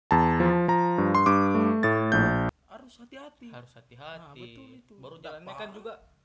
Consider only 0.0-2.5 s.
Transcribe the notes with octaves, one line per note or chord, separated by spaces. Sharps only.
E2 A5
F3
F3 A#5
G2
C6
G2 D6
A3
A2 A6
A#1 G6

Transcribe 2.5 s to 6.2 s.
harus hati-hati. Harus hati-hati. Nah, betul itu. baru jalannya apa- kan juga